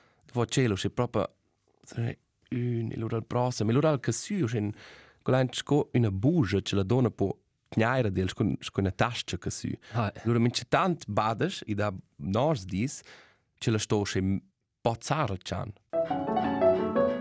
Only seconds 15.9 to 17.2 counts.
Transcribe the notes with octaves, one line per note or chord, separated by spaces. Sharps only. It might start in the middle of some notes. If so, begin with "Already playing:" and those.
E3 E5
C#4 F#5
A3 A5
F#5
C#4 A5
F#3 E5
A3
B3 C#5